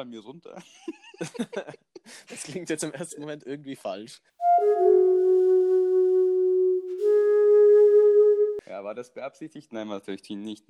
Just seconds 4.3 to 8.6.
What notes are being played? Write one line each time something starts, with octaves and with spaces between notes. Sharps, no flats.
F5
G#4
F#4
G#4